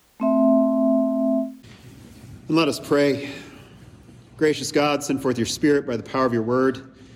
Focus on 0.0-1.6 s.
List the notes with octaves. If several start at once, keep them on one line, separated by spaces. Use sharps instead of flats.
A3 C4 E5